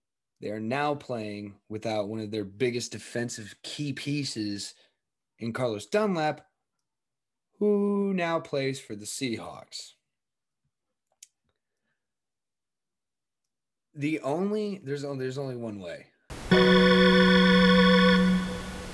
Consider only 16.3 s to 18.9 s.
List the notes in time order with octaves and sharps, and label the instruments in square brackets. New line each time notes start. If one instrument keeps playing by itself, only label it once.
[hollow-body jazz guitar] F#3 F#4 D#5 [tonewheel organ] B4 C#6 A6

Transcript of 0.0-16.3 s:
they are now playing without one of their biggest defensive key pieces in Carlos Dunlap, who now plays for the Seahawks. The only there's only there's only one way.